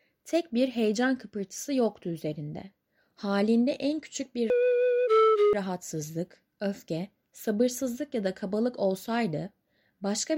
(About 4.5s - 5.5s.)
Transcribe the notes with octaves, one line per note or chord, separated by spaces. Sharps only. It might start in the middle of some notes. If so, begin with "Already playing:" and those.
Already playing: B4
A4
G#4